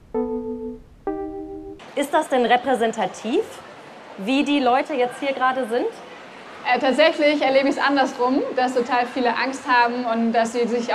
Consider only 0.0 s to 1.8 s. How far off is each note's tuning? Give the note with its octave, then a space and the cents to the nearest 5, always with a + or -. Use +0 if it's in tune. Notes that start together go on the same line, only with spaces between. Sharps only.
B3 +0 A4 +0
D#4 +0 G4 +0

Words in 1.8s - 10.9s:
Ist das denn repräsentativ, wie die Leute jetzt hier gerade sind? Äh, tatsächlich erlebe ich es andersrum, dass total viele Angst haben und dass sie sich